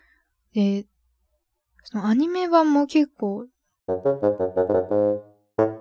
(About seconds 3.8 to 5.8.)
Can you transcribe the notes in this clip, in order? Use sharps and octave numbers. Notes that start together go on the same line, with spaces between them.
F#2
C#3
G#2
F#2
F#2
G#2
F#2
G#2
A2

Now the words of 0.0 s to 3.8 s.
で、そのアニメ版も結構、